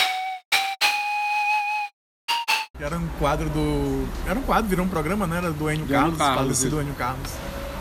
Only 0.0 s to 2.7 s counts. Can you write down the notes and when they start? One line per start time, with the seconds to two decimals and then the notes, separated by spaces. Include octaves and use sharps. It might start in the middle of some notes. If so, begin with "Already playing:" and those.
Already playing: F#5
0.52 G5
0.81 G#5
2.29 A#5
2.48 A5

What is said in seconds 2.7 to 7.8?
Era um quadro do. Era um quadro, virou um programa, né? Era do Enio Carlos, Carlos, falecido. Enio Carlos.